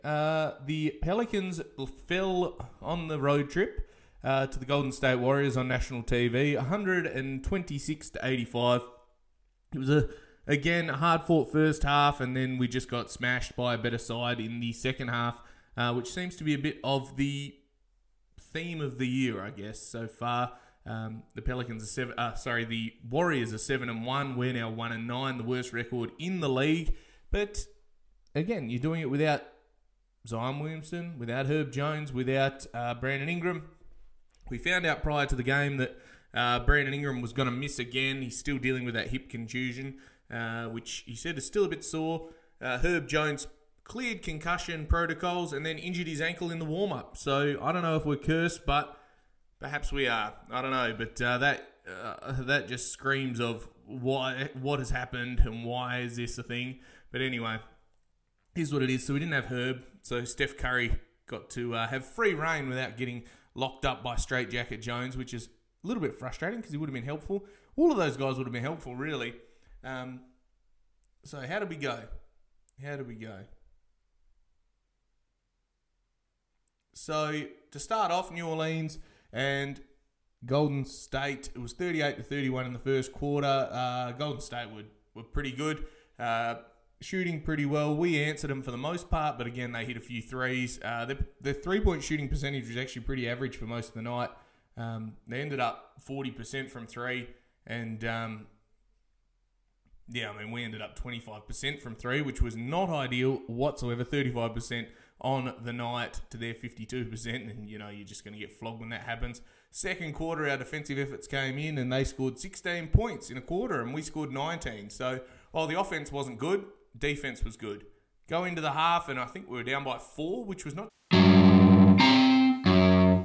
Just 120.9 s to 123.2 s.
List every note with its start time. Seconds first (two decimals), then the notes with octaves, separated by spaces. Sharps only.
121.13 G2 F#3
122.00 C4 A#5
122.66 F#2